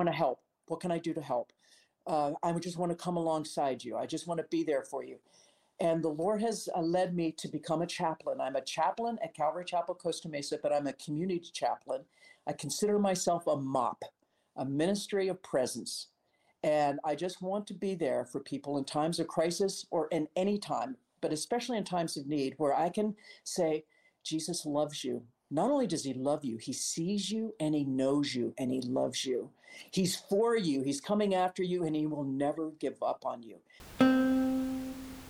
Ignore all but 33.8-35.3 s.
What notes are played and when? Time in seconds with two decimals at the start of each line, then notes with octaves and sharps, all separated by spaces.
34.01 C4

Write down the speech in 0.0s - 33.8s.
I want to help. What can I do to help? Uh, I just want to come alongside you. I just want to be there for you. And the Lord has uh, led me to become a chaplain. I'm a chaplain at Calvary Chapel, Costa Mesa, but I'm a community chaplain. I consider myself a MOP, a ministry of presence. And I just want to be there for people in times of crisis or in any time, but especially in times of need, where I can say, Jesus loves you. Not only does he love you, he sees you and he knows you and he loves you. He's for you, he's coming after you, and he will never give up on you.